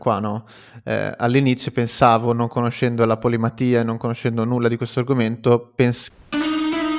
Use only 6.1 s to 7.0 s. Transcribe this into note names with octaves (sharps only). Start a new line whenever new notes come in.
D4
D#4
E4
D#4